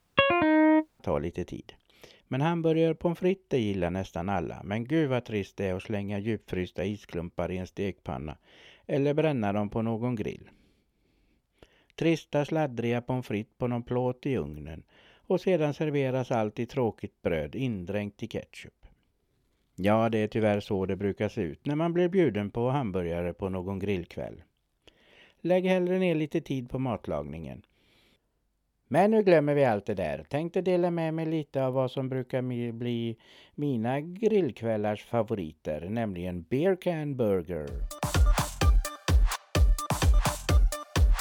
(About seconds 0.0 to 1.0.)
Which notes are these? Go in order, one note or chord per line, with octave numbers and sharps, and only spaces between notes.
C#5
F4
D#4